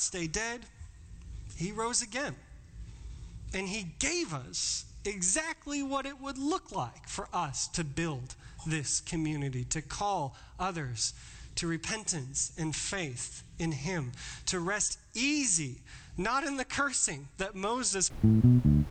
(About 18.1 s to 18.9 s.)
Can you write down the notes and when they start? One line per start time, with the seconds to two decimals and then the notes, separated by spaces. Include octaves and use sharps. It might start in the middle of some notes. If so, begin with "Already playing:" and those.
18.24 A2
18.44 B2
18.65 D2